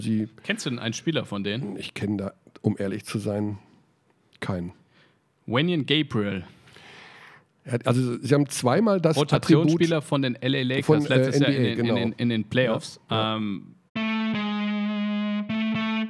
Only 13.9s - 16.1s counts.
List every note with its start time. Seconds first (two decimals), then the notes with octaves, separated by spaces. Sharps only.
13.96 A3
14.35 G#3
15.50 A3
15.75 A3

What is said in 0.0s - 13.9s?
sie, Kennst du denn einen Spieler von denen? ich kenne da, um ehrlich zu sein, keinen. Wenyan Gabriel. Also sie haben zweimal das Rotationsspieler von den LA Lakers Von, äh, letztes Jahr in NBA, den, genau. in den, in den Playoffs. Ähm,